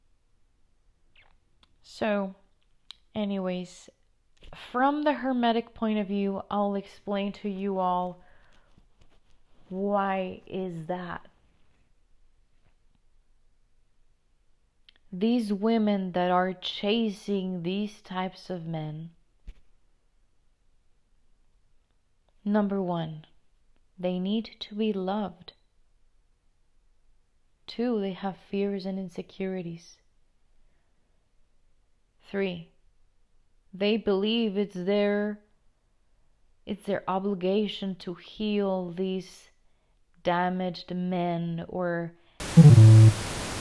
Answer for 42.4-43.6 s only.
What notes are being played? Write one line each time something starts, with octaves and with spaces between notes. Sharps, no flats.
E3
D3
A#2
A2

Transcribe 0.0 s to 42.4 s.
So anyways, from the Hermetic point of view, I'll explain to you all why is that. These women that are chasing these types of men, number one, they need to be loved. Two, they have fears and insecurities. Three, they believe it's their it's their obligation to heal these damaged men or